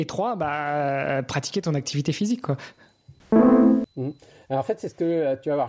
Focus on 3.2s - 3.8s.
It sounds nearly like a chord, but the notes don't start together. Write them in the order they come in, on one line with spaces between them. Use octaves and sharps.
A3 E4 B3 C4